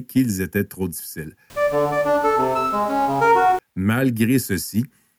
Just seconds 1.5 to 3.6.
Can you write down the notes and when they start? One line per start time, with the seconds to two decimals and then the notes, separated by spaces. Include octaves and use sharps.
1.56 D5
1.72 D3
1.92 D5
2.05 D4
2.24 A4
2.37 C3
2.55 E6
2.73 G#3
2.88 C#4
3.07 C#3
3.21 A#4
3.35 F#4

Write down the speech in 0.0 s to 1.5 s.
qu'ils étaient trop difficiles.